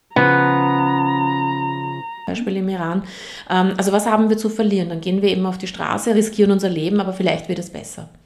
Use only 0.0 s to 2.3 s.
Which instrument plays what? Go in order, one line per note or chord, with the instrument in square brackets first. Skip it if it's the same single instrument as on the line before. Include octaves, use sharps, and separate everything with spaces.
[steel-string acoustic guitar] C#3 F3 [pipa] B3 [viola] A#5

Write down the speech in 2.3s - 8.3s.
Beispiel im Iran. Ähm, also was haben wir zu verlieren? Dann gehen wir eben auf die Straße, riskieren unser Leben, aber vielleicht wird es besser.